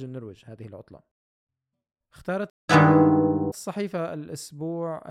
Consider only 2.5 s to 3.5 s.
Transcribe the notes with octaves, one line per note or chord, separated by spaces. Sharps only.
G2 D#3 G#3 B3 E4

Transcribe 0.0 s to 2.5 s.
النرويج هذه العطلة. اختارت